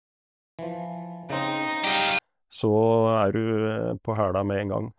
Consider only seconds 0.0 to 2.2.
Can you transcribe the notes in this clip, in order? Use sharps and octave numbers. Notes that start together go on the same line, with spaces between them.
E3 F3
C#3 C4 D#4
G3 F4 G4